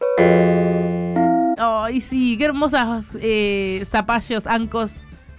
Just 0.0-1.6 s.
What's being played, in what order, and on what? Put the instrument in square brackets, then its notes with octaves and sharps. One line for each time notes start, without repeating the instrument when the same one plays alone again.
[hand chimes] B4 C#5
[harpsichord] F2 [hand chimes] F#4 G#4 D#5
[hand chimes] C4 E4 F5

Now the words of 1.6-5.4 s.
Ay, sí, qué hermosas eh, zapallos, ancos